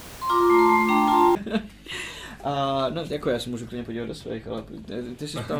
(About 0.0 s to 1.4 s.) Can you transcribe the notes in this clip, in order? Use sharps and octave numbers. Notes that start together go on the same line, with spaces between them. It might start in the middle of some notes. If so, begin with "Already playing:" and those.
C6
F4 A#5 D6
A3
A5 C6
A3
D4 G5 A#5
F4 A5 C6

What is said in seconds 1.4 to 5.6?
A, no, jako já se můžu klidně podívat do svých, ale ty, ty jsi ptal